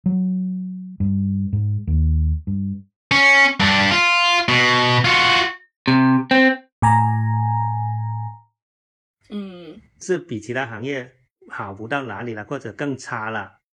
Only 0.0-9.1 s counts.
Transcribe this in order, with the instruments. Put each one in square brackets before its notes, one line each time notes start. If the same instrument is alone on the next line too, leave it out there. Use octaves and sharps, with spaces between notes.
[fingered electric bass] F#3
G2
G#2
D#2
G2
[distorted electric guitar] C#4
G2 D4
F4
B2
F4 F#4
[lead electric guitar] C3
C4
[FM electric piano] A2 G#5 A#5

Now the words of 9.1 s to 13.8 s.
嗯，是比其他行业好不到哪里了，或者更差了。